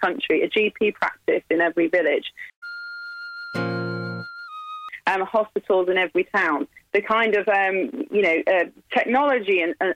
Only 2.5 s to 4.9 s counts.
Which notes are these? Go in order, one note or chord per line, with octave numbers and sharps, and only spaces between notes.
F6
A#2 F3 A#3 C#4
D#6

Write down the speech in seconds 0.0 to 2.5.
country, a GP practice in every village,